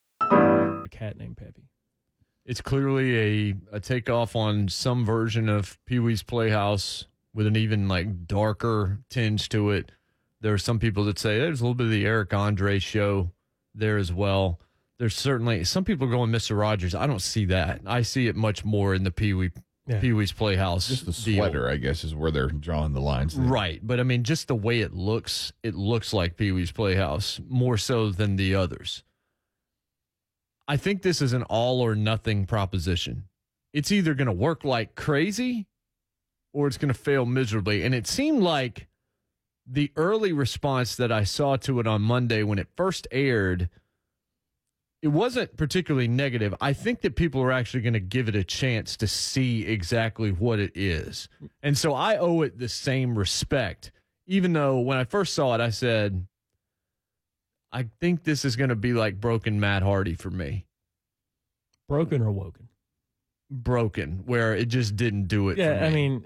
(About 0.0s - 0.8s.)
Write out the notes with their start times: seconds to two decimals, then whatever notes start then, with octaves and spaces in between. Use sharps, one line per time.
0.21 E6
0.30 A1 G2 E3 G3 B3 D#6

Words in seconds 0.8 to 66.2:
a cat named Peppy. it's clearly a, a takeoff on some version of Pee Wee's Playhouse with an even like darker tinge to it. There are some people that say there's a little bit of the Eric Andre show there as well. There's certainly some people are going Mr. Rogers. I don't see that. I see it much more in the Pee Wee Yeah. Pee Wee's Playhouse. Just the deal. sweater, I guess, is where they're drawing the lines. there. Right. But I mean, just the way it looks, it looks like Pee Wee's Playhouse more so than the others. I think this is an all or nothing proposition. It's either going to work like crazy or it's going to fail miserably. And it seemed like the early response that I saw to it on Monday when it first aired, it wasn't particularly negative. I think that people are actually going to give it a chance to see exactly what it is. And so I owe it the same respect, even though when I first saw it, I said, I think this is going to be like Broken Matt Hardy for me. Broken or woken? Broken, where it just didn't do it. Yeah, I mean,